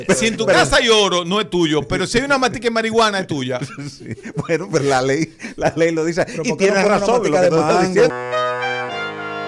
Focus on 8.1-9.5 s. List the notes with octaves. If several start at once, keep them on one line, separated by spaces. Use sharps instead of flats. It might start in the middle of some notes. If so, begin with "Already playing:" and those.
Already playing: B2
D#5
G5
G#2 D#3 F5
F5